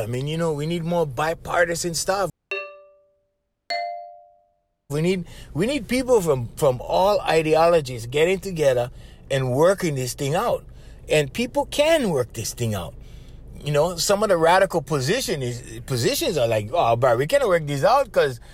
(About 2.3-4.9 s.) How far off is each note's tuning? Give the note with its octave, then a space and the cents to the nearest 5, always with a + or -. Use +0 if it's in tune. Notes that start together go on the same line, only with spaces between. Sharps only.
G4 +0 D5 -15
D5 +35 F5 -10